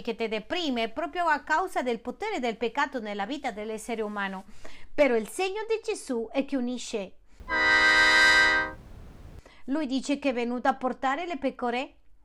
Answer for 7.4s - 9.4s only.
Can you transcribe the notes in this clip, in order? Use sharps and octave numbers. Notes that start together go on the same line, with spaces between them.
B3 D#4 G4 A#4 C5 B5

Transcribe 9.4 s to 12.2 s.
Lui dice che è venuto a portare le pecore